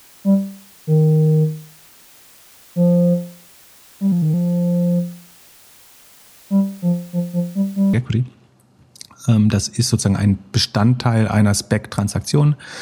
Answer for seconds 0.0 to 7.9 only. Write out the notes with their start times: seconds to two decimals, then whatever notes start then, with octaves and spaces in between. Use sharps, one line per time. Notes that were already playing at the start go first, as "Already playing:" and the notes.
0.25 G3
0.87 D#3
2.76 F3
4.01 G3
4.12 F3
4.22 D#3
4.34 F3
6.50 G3
6.82 F3
7.13 F3
7.33 F3
7.55 G3
7.76 G3